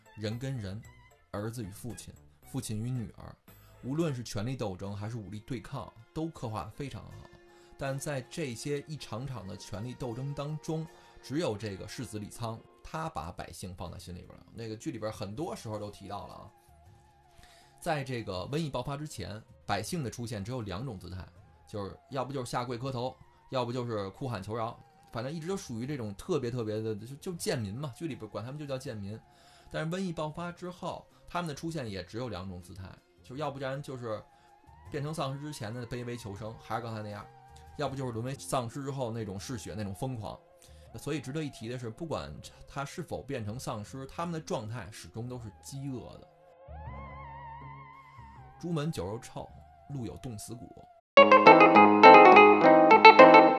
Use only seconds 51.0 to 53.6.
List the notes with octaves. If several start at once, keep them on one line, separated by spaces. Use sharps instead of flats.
G#2 C#5
C5
E3 C4 D#4 A4
G#4
G#2 G#4
E3 C4 D#4 A4
G#4
F#4
G#2 G#4
E3 C4 D#4
G#2 A4
A4
E3 C4 D#4 C5
A4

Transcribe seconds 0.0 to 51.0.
人跟人，儿子与父亲，父亲与女儿。无论是权力斗争还是武力对抗，都刻画的非常好。但在这些一场场的权力斗争当中，只有这个世子李仓，他把百姓放在心里边了。那个剧里边很多时候都提到了啊，在这个瘟疫爆发之前，百姓的出现只有两种姿态，就是要不就是下跪磕头，要不就是哭喊求饶，反正一直都属于这种特别特别的，就就贱民嘛，剧里边管他们就叫贱民。但是瘟疫爆发之后，他们的出现也只有两种姿态，就要不然就是变成丧尸之前的卑微求生，还是刚才那样；要不就是沦为丧尸之后那种嗜血、那种疯狂。所以值得一提的是，不管他是否变成丧尸，他们的状态始终都是饥饿的。朱门酒肉臭，路有冻死骨。